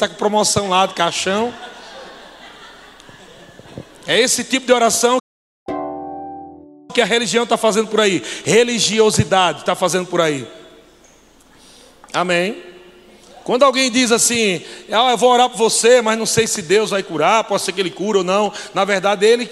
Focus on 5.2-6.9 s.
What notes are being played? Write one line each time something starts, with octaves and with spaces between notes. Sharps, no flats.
E2 D4 F#4 C5 E5 G5